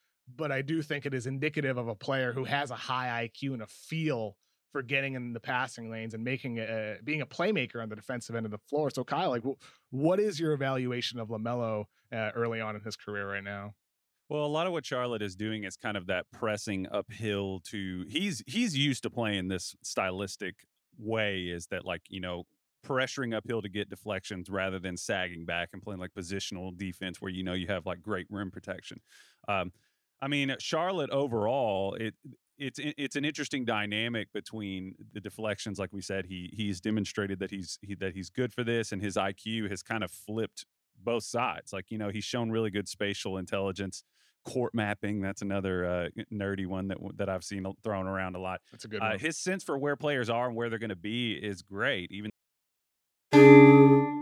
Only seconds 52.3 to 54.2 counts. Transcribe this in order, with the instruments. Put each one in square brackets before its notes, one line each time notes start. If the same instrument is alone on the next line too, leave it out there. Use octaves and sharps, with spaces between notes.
[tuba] C#3 [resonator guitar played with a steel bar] D4 [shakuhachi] G#4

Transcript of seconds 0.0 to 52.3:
but I do think it is indicative of a player who has a high IQ and a feel for getting in the passing lanes and making a being a playmaker on the defensive end of the floor. So Kyle, like, what is your evaluation of Lamelo uh, early on in his career right now? Well, a lot of what Charlotte is doing is kind of that pressing uphill to he's he's used to playing this stylistic way is that like, you know, pressuring uphill to get deflections rather than sagging back and playing like positional defense where you know you have like great rim protection. Um I mean, Charlotte overall, it it's it's an interesting dynamic between the deflections like we said he he's demonstrated that he's he, that he's good for this and his IQ has kind of flipped both sides. Like, you know, he's shown really good spatial intelligence court mapping. That's another uh, nerdy one that that I've seen thrown around a lot. That's a good Uh, one. his sense for where players are and where they're going to be is great, even